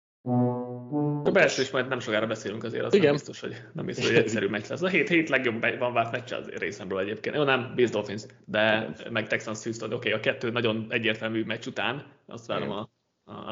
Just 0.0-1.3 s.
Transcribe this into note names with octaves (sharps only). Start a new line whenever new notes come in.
B2
D3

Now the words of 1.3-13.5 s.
fontos. a belső is majd nem sokára beszélünk azért, az Igen. nem biztos, hogy nem biztos, hogy egyszerű meccs lesz. A hét, hét legjobb van várt meccs az részemről egyébként. Jó, nem, Bills Dolphins, de meg Texans Houston, oké, okay, a kettő nagyon egyértelmű meccs után, azt várom a, a